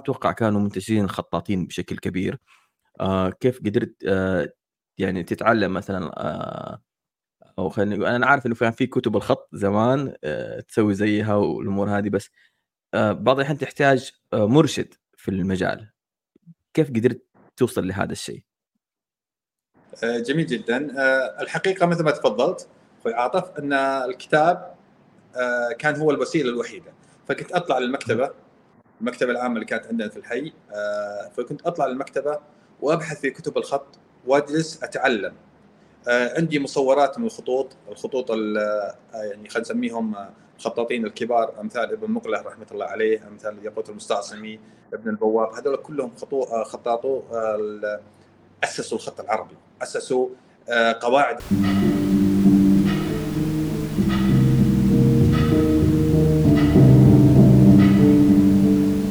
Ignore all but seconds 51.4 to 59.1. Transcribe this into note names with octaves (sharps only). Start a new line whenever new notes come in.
G2
D3 G3 D4 F4
G2
D3 G3 D4 F4
D#3
A3 D#4
D#3
A3 D#4
C2
C3 D#3 A#3
C2
C3 D#3 A#3
D#2
D#3 A3
D#2
D#3 A3
D2
C3 D#3 G3
D2
C3 D#3 G3
G2
D3 A3
G2
D3 A3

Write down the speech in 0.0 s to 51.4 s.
أتوقع كانوا منتشرين الخطاطين بشكل كبير. آه كيف قدرت آه يعني تتعلم مثلا آه أو خلينا نقول أنا عارف إنه كان في كتب الخط زمان آه تسوي زيها والأمور هذه بس آه بعض الأحيان تحتاج مرشد في المجال. كيف قدرت توصل لهذا الشيء؟ جميل جدا. الحقيقة مثل ما تفضلت أخوي عاطف أن الكتاب كان هو الوسيلة الوحيدة. فكنت أطلع للمكتبة المكتبة العامة اللي كانت عندنا في الحي فكنت أطلع للمكتبة وأبحث في كتب الخط وأجلس أتعلم. عندي مصورات من الخطوط الخطوط يعني خلينا نسميهم الخطاطين الكبار أمثال ابن مقله رحمة الله عليه أمثال ياقوت المستعصمي ابن البواب هذول كلهم خطاطو أسسوا الخط العربي أسسوا قواعد